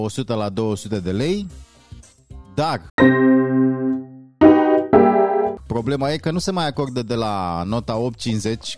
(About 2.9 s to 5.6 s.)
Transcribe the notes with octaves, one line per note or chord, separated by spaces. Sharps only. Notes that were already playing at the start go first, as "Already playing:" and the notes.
C3 C5 A#6
D#4 F#4 G4 B4
G3 A#3 G4 G#4 E5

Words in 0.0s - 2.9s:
100 la 200 de lei. Dar